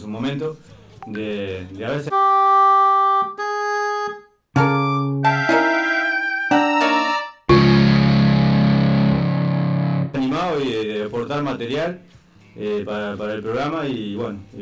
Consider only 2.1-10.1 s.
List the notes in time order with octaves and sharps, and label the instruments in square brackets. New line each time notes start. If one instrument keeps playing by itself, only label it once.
[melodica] G4
G#4
[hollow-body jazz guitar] C#3 [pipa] F4 A4 A#4 [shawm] D6
[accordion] E5 F5 [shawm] G5 [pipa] A5
[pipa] C#4 D#4 A#4 [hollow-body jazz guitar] E4
[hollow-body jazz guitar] D4 [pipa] G4 F#5 [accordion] A#5 E6
[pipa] A#3 D#4 C#5 [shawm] D5
[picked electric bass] C#2 [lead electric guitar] C#3 F3 [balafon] F4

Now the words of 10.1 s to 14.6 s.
animado y de aportar material eh, para, para el programa y bueno, y